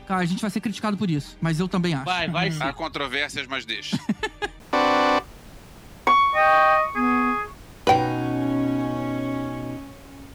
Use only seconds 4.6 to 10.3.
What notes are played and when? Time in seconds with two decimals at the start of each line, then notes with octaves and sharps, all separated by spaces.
4.73 C4 D4 F#4 B4 D5
6.07 C#6
6.35 D#5 G5
6.95 B3 G#4
7.87 B2 C#4 D#4 B4 G5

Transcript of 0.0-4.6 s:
Cara, a gente vai ser criticado por isso, mas eu também acho. Vai, vai sim. Há controvérsias, mas deixa.